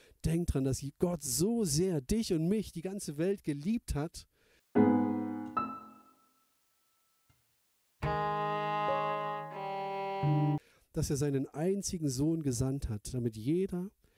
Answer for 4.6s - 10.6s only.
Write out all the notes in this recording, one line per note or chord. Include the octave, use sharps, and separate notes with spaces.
G#2 B3 G#4
E6
D#3 G#3
C#5
G3
D3 D#4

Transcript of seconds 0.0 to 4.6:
Denkt dran, dass Gott so sehr dich und mich, die ganze Welt geliebt hat,